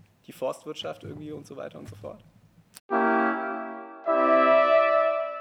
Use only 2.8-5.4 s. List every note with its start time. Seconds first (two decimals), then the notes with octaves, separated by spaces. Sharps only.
2.91 A#3 C#4 E4 G4
4.07 C4 E4 G4 D5 E5